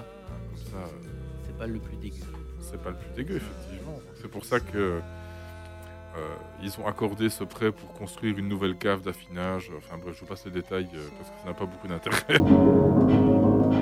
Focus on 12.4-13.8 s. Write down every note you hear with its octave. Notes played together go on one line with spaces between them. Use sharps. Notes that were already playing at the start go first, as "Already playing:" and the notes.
Already playing: F#1 G#2
F#2
C#3
F#1
G#1
G#2
F#3
G#1
D#4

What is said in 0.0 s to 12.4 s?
Hein, comme ça, C'est pas le plus dégueu. c'est pas le plus dégueu, effectivement. C'est pour ça que euh, ils ont accordé ce prêt pour construire une nouvelle cave d'affinage. Enfin bref, je vous passe les détails euh, parce que ça n'a pas beaucoup d'intérêt